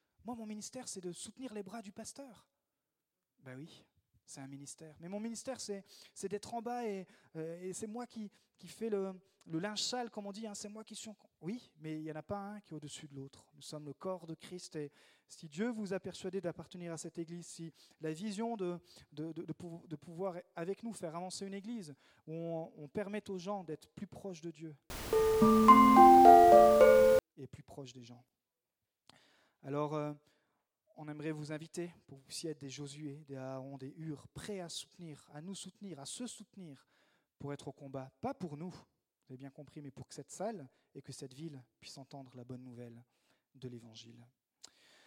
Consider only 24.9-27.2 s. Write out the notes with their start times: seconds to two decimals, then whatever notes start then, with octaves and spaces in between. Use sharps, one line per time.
25.13 A4
25.42 A3
25.68 C4 C6
25.96 F4 G5
26.25 A4 F5
26.52 A3 D5
26.80 A4 C5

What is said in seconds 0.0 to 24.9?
moi, mon ministère, c'est de soutenir les bras du pasteur. Ben oui, c'est un ministère. Mais mon ministère, c'est, d'être en bas et, euh, c'est moi qui, qui fais le, le, linge sale, comme on dit. Hein, c'est moi qui suis. Oui, mais il n'y en a pas un qui est au-dessus de l'autre. Nous sommes le corps de Christ. Et si Dieu vous a persuadé d'appartenir à cette église, si la vision de, de, de, pouvoir avec nous faire avancer une église, où on, on permet aux gens d'être plus proches de Dieu